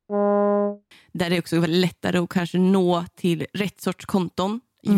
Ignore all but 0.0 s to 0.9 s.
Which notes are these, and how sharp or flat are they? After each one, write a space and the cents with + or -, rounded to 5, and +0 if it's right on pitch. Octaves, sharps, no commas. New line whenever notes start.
G#3 -30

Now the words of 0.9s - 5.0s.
där det också var lättare att kanske nå till rätt sorts konton Mm.